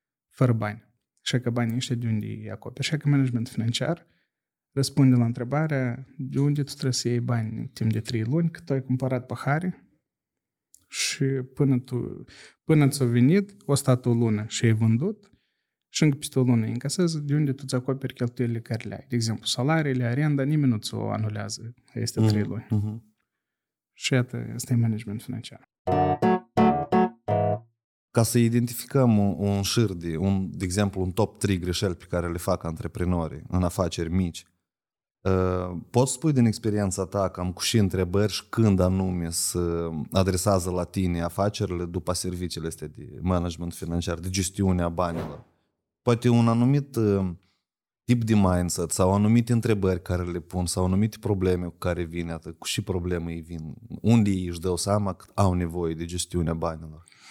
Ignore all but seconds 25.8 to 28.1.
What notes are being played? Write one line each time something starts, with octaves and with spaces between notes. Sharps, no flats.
F#2 D3
F#3 A3
E2 D3 F#3 A3
F#3 A3
G#2 E3